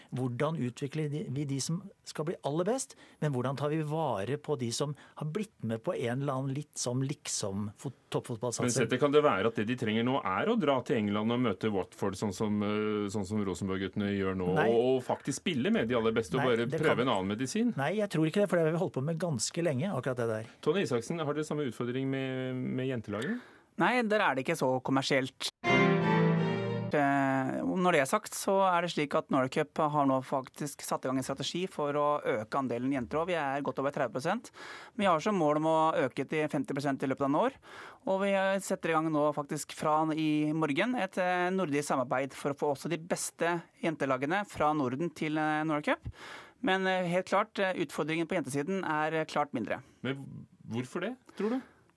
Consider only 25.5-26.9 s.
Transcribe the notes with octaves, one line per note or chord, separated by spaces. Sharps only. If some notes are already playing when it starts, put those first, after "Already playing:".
C3 E3 G3 F4
A2 E3 G3 A4
A#2 G3 A#4